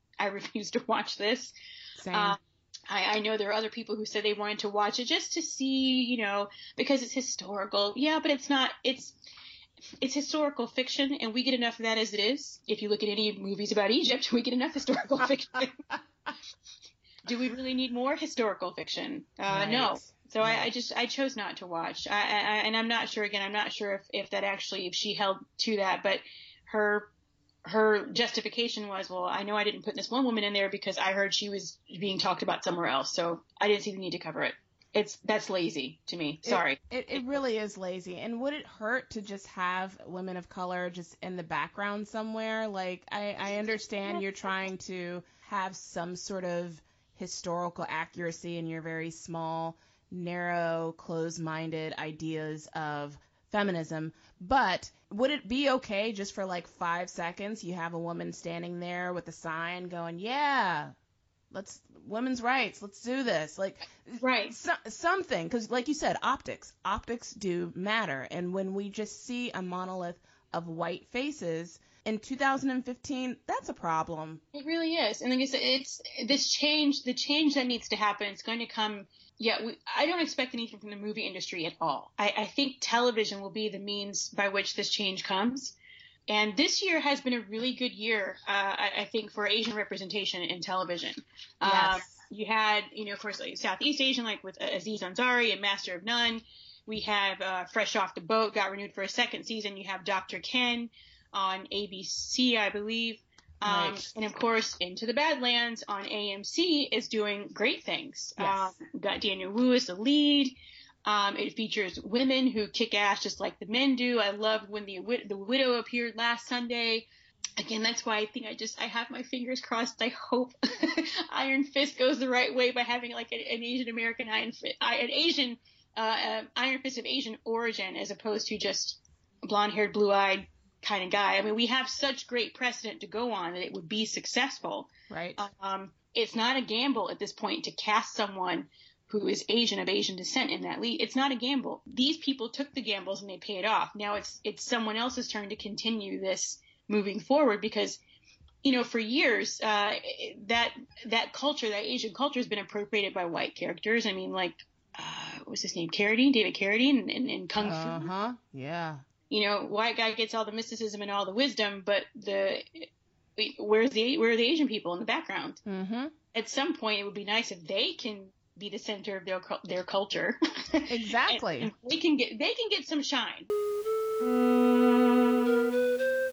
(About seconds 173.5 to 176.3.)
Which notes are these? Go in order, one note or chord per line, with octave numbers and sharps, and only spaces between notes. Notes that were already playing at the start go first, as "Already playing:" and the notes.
Already playing: G#4
A4
B3
A#4
B4
C5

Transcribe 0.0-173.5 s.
I refuse to watch this. Same. Uh, I, I know there are other people who said they wanted to watch it just to see, you know, because it's historical. Yeah, but it's not. It's it's historical fiction, and we get enough of that as it is. If you look at any movies about Egypt, we get enough historical fiction. Do we really need more historical fiction? Uh, No. Right. So I, I just I chose not to watch. I, I, I- and I'm not sure. Again, I'm not sure if, if that actually if she held to that, but her her justification was, well, I know I didn't put this one woman in there because I heard she was being talked about somewhere else, so I didn't see the need to cover it. It's that's lazy to me. Sorry. It, it, it really is lazy. And would it hurt to just have women of color just in the background somewhere? Like, I, I understand you're trying to have some sort of historical accuracy in your very small, narrow, closed minded ideas of feminism, but would it be okay just for like five seconds? You have a woman standing there with a sign going, Yeah, let's women's rights, let's do this. Like, Right. so, something because like you said optics optics do matter and when we just see a monolith of white faces in 2015 that's a problem It really is. And like I said, it's this change, the change that needs to happen, it's going to come. Yeah, we, I don't expect anything from the movie industry at all. I, I think television will be the means by which this change comes. And this year has been a really good year, uh, I, I think, for Asian representation in television. Um, Yes. you had, you know, of course, like Southeast Asian, like with Aziz Ansari and Master of None. We have uh, Fresh Off the Boat, got renewed for a second season. You have Dr. Ken on ABC, I believe. Um, Right. And of course, Into the Badlands on AMC is doing great things. Yes. Um, got Daniel Wu as the lead. Um, it features women who kick ass just like the men do. I loved when the the widow appeared last Sunday. Again, that's why I think I just I have my fingers crossed. I hope Iron Fist goes the right way by having like an, an Asian American Iron Fist, an Asian uh, uh, Iron Fist of Asian origin, as opposed to just blonde haired, blue eyed kind of guy. I mean, we have such great precedent to go on that it would be successful. right Um, it's not a gamble at this point to cast someone who is Asian of Asian descent in that lead. It's not a gamble. These people took the gambles and they paid it off. Now it's it's someone else's turn to continue this moving forward because you know for years uh, that that culture that Asian culture has been appropriated by white characters. I mean like was his name? Carradine, David Carradine, in, in Kung Fu. Uh huh. Yeah. You know, white guy gets all the mysticism and all the wisdom, but the where's the where are the Asian people in the background? Mm-hmm. At some point, it would be nice if they can be the center of their their culture. Exactly. and, and they can get they can get some shine.